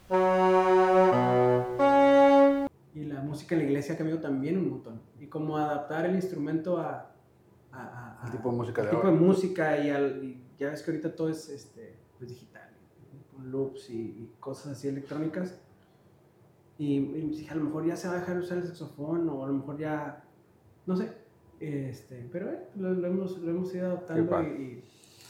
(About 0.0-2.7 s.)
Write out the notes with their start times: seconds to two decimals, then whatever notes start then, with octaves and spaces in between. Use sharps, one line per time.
0.11 F#3
1.10 B2
1.80 C#4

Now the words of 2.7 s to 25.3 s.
y la música en la iglesia ha cambiado también un montón. Y como adaptar el instrumento a... a- a- a- tipo de música de tipo ahora. de música y, al, y ya ves que ahorita todo es este, pues, digital, con loops y, y cosas así electrónicas. Y, y dije, a lo mejor ya se va a dejar de usar el saxofón o a lo mejor ya, no sé. Este, pero eh, lo, lo hemos, lo hemos ido adaptando y, y,